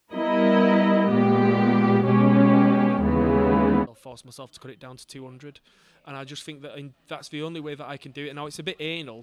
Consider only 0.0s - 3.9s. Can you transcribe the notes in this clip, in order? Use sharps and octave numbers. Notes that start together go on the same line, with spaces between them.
G3 B3 E4 A#4 D#5
A#2 G#3 B3 G4
B2 G#3 C#4 G4
D#2 C#3 E3 G#3 B3